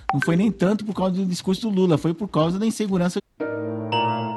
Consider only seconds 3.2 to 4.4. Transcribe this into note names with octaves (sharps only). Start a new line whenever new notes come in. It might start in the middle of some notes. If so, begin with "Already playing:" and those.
A2 D#4 A#4 D5
A#2 A#5 F#7